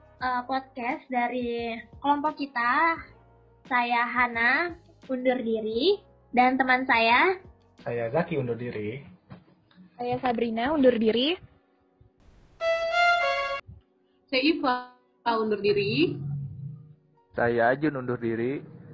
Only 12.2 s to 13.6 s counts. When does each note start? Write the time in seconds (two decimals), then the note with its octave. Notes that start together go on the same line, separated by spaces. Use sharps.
12.61 E5
12.92 F5
13.22 C#5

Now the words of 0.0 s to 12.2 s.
eh, podcast dari kelompok kita. Saya Hana undur diri dan teman saya Saya Zaki undur diri. Saya Sabrina undur diri.